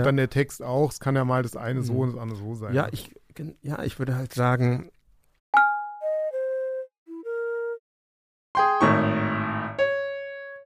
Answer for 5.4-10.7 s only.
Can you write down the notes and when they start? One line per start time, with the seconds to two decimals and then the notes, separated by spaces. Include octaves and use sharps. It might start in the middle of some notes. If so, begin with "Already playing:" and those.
5.54 G#5 F6
6.02 D#5
6.32 C5
7.08 E4
7.24 A#4
8.55 G#4 G5 C6
8.81 G#1 A2 D#3 C#6
9.79 C#5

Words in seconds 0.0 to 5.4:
und dann der Text auch. Es kann ja mal das eine so Mhm. und das andere so sein. Ja, ich, ja, ich würde halt sagen,